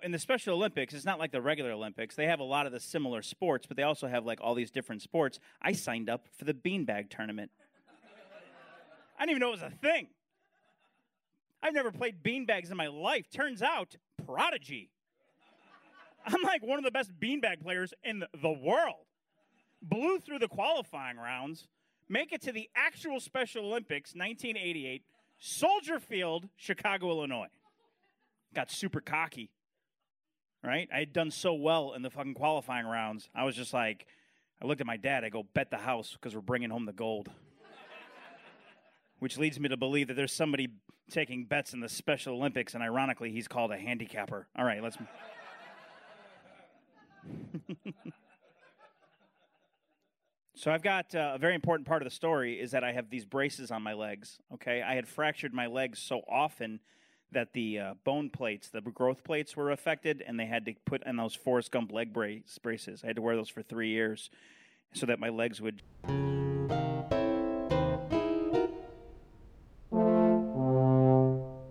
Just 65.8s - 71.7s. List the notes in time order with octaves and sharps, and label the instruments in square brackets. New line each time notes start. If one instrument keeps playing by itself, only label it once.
[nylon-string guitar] F2 C#3
C3 D#3 D#5 F5
C4 E4 A4 C#5 E5
D#2 C3 D#3 C4 B4 C5
D#4 E4 G#4
F4 F#4 A#4 F5
[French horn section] F3 A3
C3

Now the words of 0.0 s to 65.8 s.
in the Special Olympics, it's not like the regular Olympics. They have a lot of the similar sports, but they also have like all these different sports. I signed up for the beanbag tournament. I didn't even know it was a thing. I've never played beanbags in my life. Turns out, prodigy. I'm like one of the best beanbag players in the world. Blew through the qualifying rounds, make it to the actual Special Olympics 1988, Soldier Field, Chicago, Illinois. Got super cocky. Right? I had done so well in the fucking qualifying rounds. I was just like, I looked at my dad. I go, bet the house because we're bringing home the gold which leads me to believe that there's somebody taking bets in the Special Olympics, and ironically, he's called a handicapper. All right, let's. so I've got uh, a very important part of the story is that I have these braces on my legs. Okay, I had fractured my legs so often that the uh, bone plates, the growth plates, were affected, and they had to put in those Forrest Gump leg brace, braces. I had to wear those for three years so that my legs would